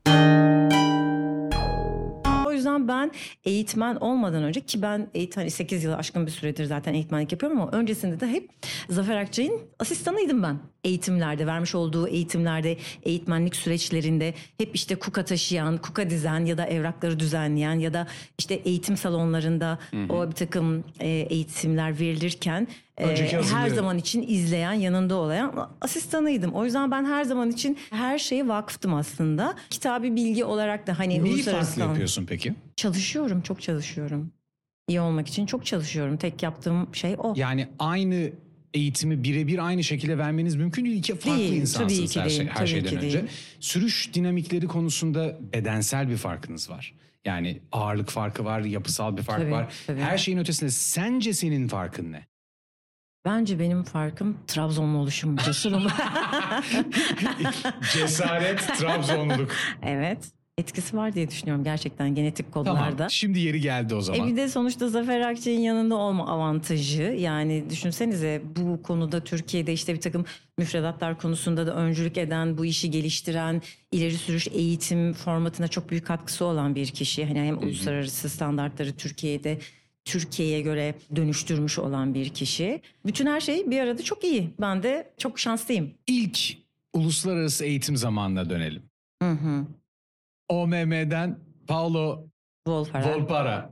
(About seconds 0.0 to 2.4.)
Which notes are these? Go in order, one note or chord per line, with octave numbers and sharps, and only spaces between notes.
D#3 D4 D#5
G5 B5
E1 G#5
E1 C#4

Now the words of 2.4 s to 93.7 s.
O yüzden ben eğitmen olmadan önce ki ben eğit hani 8 yıl aşkın bir süredir zaten eğitmenlik yapıyorum ama öncesinde de hep Zafer Akçay'ın asistanıydım ben. Eğitimlerde vermiş olduğu eğitimlerde eğitmenlik süreçlerinde hep işte kuka taşıyan, kuka dizen ya da evrakları düzenleyen ya da işte eğitim salonlarında o bir takım e, eğitimler verilirken e, Önceki her hazırlığı. zaman için izleyen, yanında olayan asistanıydım. O yüzden ben her zaman için her şeye vakıftım aslında. Kitabi bilgi olarak da hani Neyi farklı yapıyorsun peki? çalışıyorum, çok çalışıyorum. İyi olmak için çok çalışıyorum. Tek yaptığım şey o. Yani aynı eğitimi birebir aynı şekilde vermeniz mümkün değil. İki farklı Değil, insansınız tabii ki her, şey, değil, her tabii şeyden önce. değil. Sürüş dinamikleri konusunda bedensel bir farkınız var. Yani ağırlık farkı var, yapısal bir fark Tabii, var. tabii. Her şeyin ötesinde sence senin farkın ne? Bence benim farkım Trabzonlu oluşum, cesurum. Cesaret, Trabzonluluk. evet. Etkisi var diye düşünüyorum gerçekten genetik kodlarda. tamam. Şimdi yeri geldi o zaman. E bir de sonuçta Zafer Akçay'ın yanında olma avantajı. Yani düşünsenize bu konuda Türkiye'de işte bir takım müfredatlar konusunda da öncülük eden, bu işi geliştiren, ileri sürüş eğitim formatına çok büyük katkısı olan bir kişi. Hani hem uluslararası standartları Türkiye'de Türkiye'ye göre dönüştürmüş olan bir kişi. Bütün her şey bir arada çok iyi. Ben de çok şanslıyım. İlk uluslararası eğitim zamanına dönelim. Hı hı. OMM'den Paulo Volpara. Volpara.